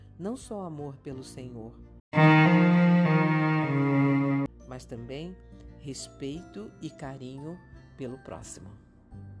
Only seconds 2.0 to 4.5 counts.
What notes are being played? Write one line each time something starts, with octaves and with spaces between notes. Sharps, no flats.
D#3
F3
D#3
C#3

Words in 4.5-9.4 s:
mas também respeito e carinho pelo próximo.